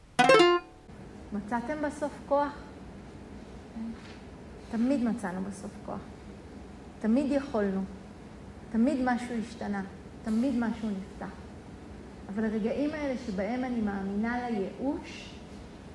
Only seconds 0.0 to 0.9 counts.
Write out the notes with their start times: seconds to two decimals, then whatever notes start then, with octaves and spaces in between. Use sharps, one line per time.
0.19 B3
0.24 C4
0.29 C5
0.34 A4
0.39 F4